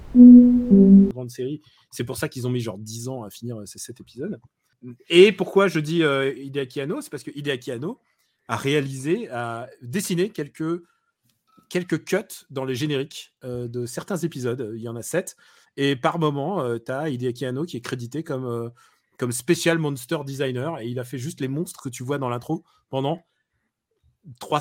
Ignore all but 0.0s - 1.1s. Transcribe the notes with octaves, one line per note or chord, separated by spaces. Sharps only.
B3
G3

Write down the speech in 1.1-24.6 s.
grande série. C'est pour ça qu'ils ont mis genre 10 ans à finir euh, ces 7 épisodes. Et pourquoi je dis euh, Hideaki Anno, c'est parce que Hideaki Anno a réalisé, a dessiné quelques, quelques cuts dans les génériques euh, de certains épisodes. Il y en a sept. Et par moment, tu as Hideaki Anno qui est crédité comme, euh, comme Special Monster Designer. Et il a fait juste les monstres que tu vois dans l'intro pendant trois